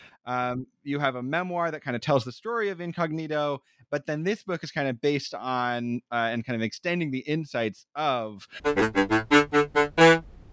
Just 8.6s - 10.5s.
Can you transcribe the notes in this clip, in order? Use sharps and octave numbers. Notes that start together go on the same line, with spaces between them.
D3
G2
A2
G2
A2
D3
D3
D3
E3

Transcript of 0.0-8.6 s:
Um, you have a memoir that kind of tells the story of Incognito, but then this book is kind of based on uh, and kind of extending the insights of